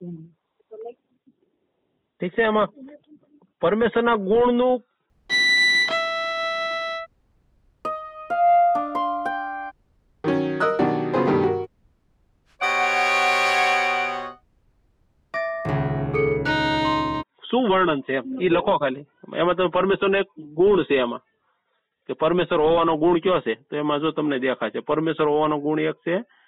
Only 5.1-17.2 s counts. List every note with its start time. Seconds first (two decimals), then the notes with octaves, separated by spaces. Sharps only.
5.30 B6
5.90 E5
7.85 D#5
8.30 F5
8.75 D4
8.95 C6
9.25 G5
10.24 D#3 F#3 C#4
10.60 A#4 D#5 D#6 E6 F#6
10.79 B2 D#3 F#3 D4 F#4 G4
11.14 C#3 F#3 B3 F4 G#4 C5
11.27 G2 B2 D#3 A3 G4
11.43 F#4 A#4
12.61 B2 G4 C5 C#5 D#5 F#5 D7
15.34 E5 D6 A6 A#6
15.65 D#1 C#2
16.14 G#4 A4 C#7
16.46 D#4 F#6
16.85 C6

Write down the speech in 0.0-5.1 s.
ઠીક છે એમાં પરમેશ્વરના ગુણનું